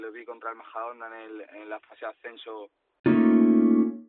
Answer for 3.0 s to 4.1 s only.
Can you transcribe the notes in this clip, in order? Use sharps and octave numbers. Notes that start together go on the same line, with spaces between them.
A3 A#3 C#4 D#4 F4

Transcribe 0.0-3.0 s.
lo vi contra el Majadahonda en, el, en la fase de ascenso,